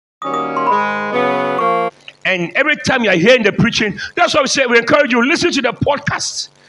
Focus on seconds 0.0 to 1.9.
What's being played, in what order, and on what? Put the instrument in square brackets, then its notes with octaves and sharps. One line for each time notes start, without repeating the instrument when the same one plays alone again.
[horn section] D#3 G3 A#3 C#4 F#4 [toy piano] D#6
[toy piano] D#6
C6
[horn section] G#2 D#3 G#3 [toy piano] B5
[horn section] C#3 F#3 B3
[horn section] F3 A#3 [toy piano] C#6